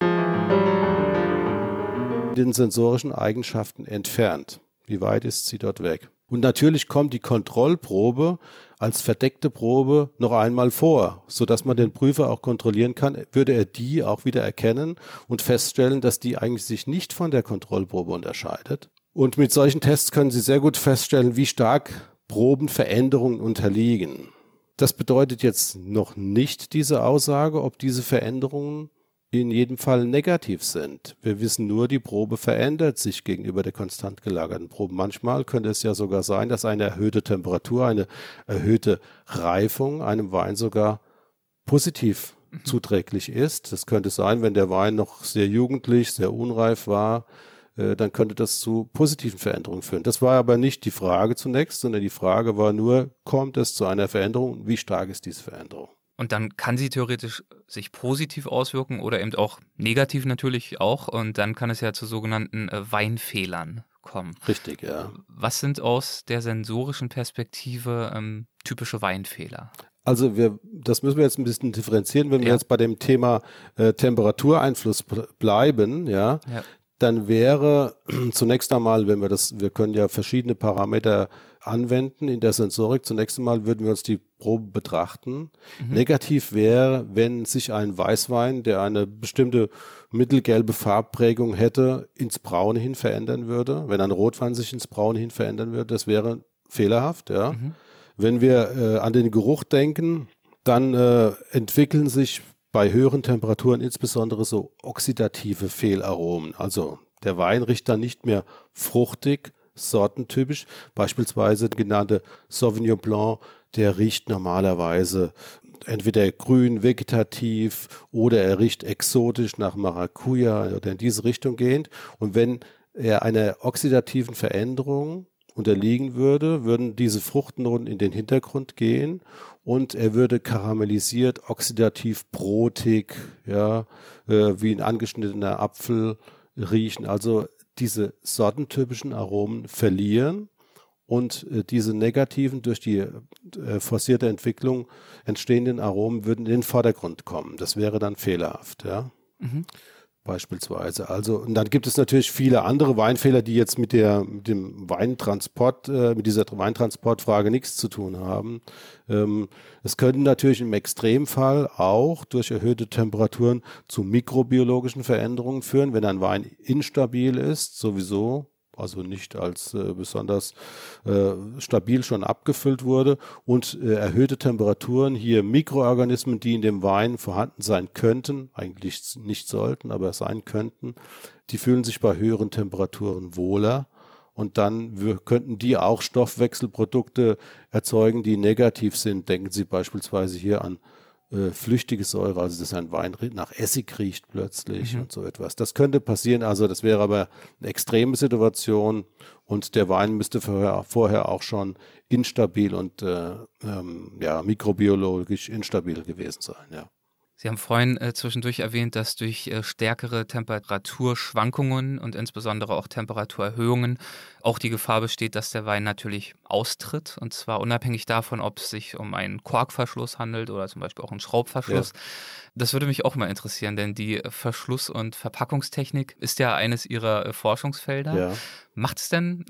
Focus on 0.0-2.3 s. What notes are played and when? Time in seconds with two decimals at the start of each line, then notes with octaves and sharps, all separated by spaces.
0.01 F3 G#3
0.18 E3
0.34 G#2
0.50 F#3 G3
0.66 F#3
0.82 E2
0.98 D3
1.14 F3
1.30 D3
1.46 G#2
1.62 G#2
1.79 G#3
1.95 B2
2.11 A#3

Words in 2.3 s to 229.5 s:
den sensorischen Eigenschaften entfernt. Wie weit ist sie dort weg? Und natürlich kommt die Kontrollprobe als verdeckte Probe noch einmal vor, so dass man den Prüfer auch kontrollieren kann, würde er die auch wieder erkennen und feststellen, dass die eigentlich sich nicht von der Kontrollprobe unterscheidet. Und mit solchen Tests können Sie sehr gut feststellen, wie stark Probenveränderungen unterliegen. Das bedeutet jetzt noch nicht diese Aussage, ob diese Veränderungen in jedem Fall negativ sind. Wir wissen nur, die Probe verändert sich gegenüber der konstant gelagerten Probe. Manchmal könnte es ja sogar sein, dass eine erhöhte Temperatur, eine erhöhte Reifung einem Wein sogar positiv mhm. zuträglich ist. Das könnte sein, wenn der Wein noch sehr jugendlich, sehr unreif war, äh, dann könnte das zu positiven Veränderungen führen. Das war aber nicht die Frage zunächst, sondern die Frage war nur, kommt es zu einer Veränderung? Wie stark ist diese Veränderung? Und dann kann sie theoretisch sich positiv auswirken oder eben auch negativ natürlich auch. Und dann kann es ja zu sogenannten äh, Weinfehlern kommen. Richtig, ja. Was sind aus der sensorischen Perspektive ähm, typische Weinfehler? Also wir, das müssen wir jetzt ein bisschen differenzieren, wenn ja. wir jetzt bei dem Thema äh, Temperatureinfluss bleiben, ja, ja, dann wäre zunächst einmal, wenn wir das, wir können ja verschiedene Parameter anwenden in der Sensorik. Zunächst einmal würden wir uns die Probe betrachten. Mhm. Negativ wäre, wenn sich ein Weißwein, der eine bestimmte mittelgelbe Farbprägung hätte, ins Braune hin verändern würde. Wenn ein Rotwein sich ins Braune hin verändern würde, das wäre fehlerhaft, ja. Mhm. Wenn wir äh, an den Geruch denken, dann äh, entwickeln sich bei höheren Temperaturen insbesondere so oxidative Fehlaromen. Also der Wein riecht dann nicht mehr fruchtig, sortentypisch. Beispielsweise genannte Sauvignon Blanc, der riecht normalerweise entweder grün, vegetativ oder er riecht exotisch nach Maracuja oder in diese Richtung gehend. Und wenn er einer oxidativen Veränderung unterliegen würde, würden diese Fruchtnoten in den Hintergrund gehen und er würde karamellisiert, oxidativ, brotig, ja, äh, wie ein angeschnittener Apfel riechen. Also diese sortentypischen Aromen verlieren und äh, diese negativen durch die äh, forcierte Entwicklung entstehenden Aromen würden in den Vordergrund kommen. Das wäre dann fehlerhaft, ja. Mhm beispielsweise. Also und dann gibt es natürlich viele andere Weinfehler, die jetzt mit der mit dem Weintransport, äh, mit dieser Weintransportfrage nichts zu tun haben. Ähm, es könnten natürlich im Extremfall auch durch erhöhte Temperaturen zu mikrobiologischen Veränderungen führen, wenn ein Wein instabil ist, sowieso also nicht als äh, besonders äh, stabil schon abgefüllt wurde und äh, erhöhte Temperaturen hier Mikroorganismen, die in dem Wein vorhanden sein könnten, eigentlich nicht sollten, aber sein könnten, die fühlen sich bei höheren Temperaturen wohler und dann wir, könnten die auch Stoffwechselprodukte erzeugen, die negativ sind. Denken Sie beispielsweise hier an äh, flüchtige Säure, also dass ein Wein nach Essig riecht plötzlich mhm. und so etwas. Das könnte passieren, also das wäre aber eine extreme Situation und der Wein müsste vorher, vorher auch schon instabil und äh, ähm, ja mikrobiologisch instabil gewesen sein, ja. Sie haben vorhin äh, zwischendurch erwähnt, dass durch äh, stärkere Temperaturschwankungen und insbesondere auch Temperaturerhöhungen auch die Gefahr besteht, dass der Wein natürlich austritt. Und zwar unabhängig davon, ob es sich um einen Korkverschluss handelt oder zum Beispiel auch einen Schraubverschluss. Ja. Das würde mich auch mal interessieren, denn die Verschluss- und Verpackungstechnik ist ja eines Ihrer äh, Forschungsfelder. Ja. Macht es denn,